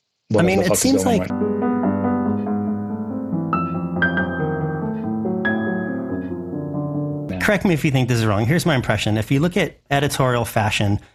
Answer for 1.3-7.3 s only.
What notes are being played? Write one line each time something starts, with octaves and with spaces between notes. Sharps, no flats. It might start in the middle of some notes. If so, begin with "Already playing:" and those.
Already playing: G2 B3
G#3
B3
G2
B3
G#2
G#2
G#2
A3
C4
E3
F2 E6
F2
F2
G6
F2 G6
D#3
D#3
A3
A2
F#3
A2 G#6
F#3
C4
F#2
F3
D3
D3
D3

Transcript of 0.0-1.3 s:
I mean, it seems like.